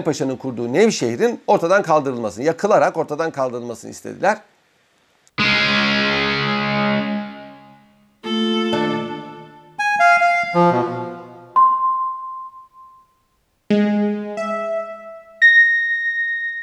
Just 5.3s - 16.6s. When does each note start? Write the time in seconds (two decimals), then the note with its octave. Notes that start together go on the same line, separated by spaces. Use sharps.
5.40 G#3 C#4
8.24 A3 A#3 F4 A4
8.73 D#3 D4
9.79 G#5
10.00 F5
10.21 F5
10.54 F3
10.71 B2
11.56 C6
13.70 G#3
14.37 E5
15.42 A#6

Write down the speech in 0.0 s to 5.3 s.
Paşa'nın kurduğu Nevşehir'in ortadan kaldırılmasını, yakılarak ortadan kaldırılmasını istediler.